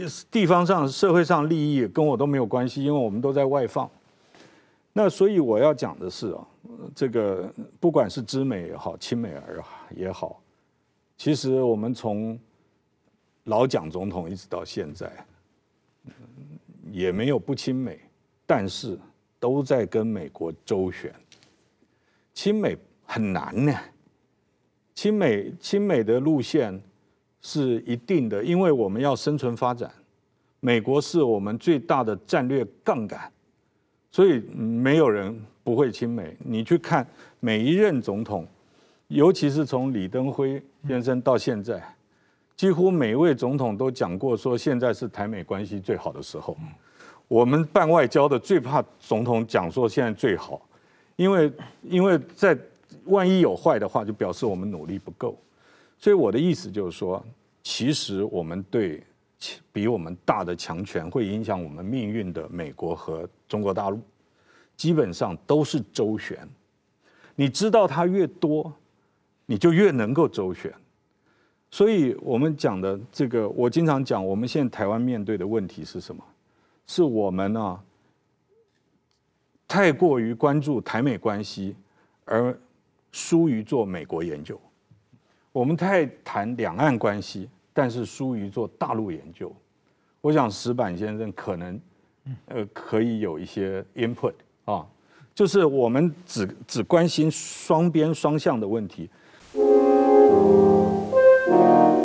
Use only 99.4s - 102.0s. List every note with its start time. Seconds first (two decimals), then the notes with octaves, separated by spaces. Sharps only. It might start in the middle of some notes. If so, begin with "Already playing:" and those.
99.56 C4 C#4 F4 G#4
100.29 F2 G#2 G4
101.13 C5
101.47 D3 F#3 A#3 D#4 F4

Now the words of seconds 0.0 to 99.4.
地方上社会上利益跟我都没有关系，因为我们都在外放。那所以我要讲的是啊，这个不管是知美也好，亲美而也好，其实我们从老蒋总统一直到现在，也没有不亲美，但是都在跟美国周旋。亲美很难呢，亲美亲美的路线是一定的，因为我们要生存发展，美国是我们最大的战略杠杆。所以没有人不会亲美。你去看每一任总统，尤其是从李登辉先生到现在，几乎每一位总统都讲过说，现在是台美关系最好的时候。我们办外交的最怕总统讲说现在最好，因为因为在万一有坏的话，就表示我们努力不够。所以我的意思就是说，其实我们对。比我们大的强权会影响我们命运的美国和中国大陆，基本上都是周旋。你知道它越多，你就越能够周旋。所以我们讲的这个，我经常讲，我们现在台湾面对的问题是什么？是我们啊，太过于关注台美关系，而疏于做美国研究。我们太谈两岸关系。但是疏于做大陆研究，我想石板先生可能，呃，可以有一些 input 啊，就是我们只只关心双边双向的问题，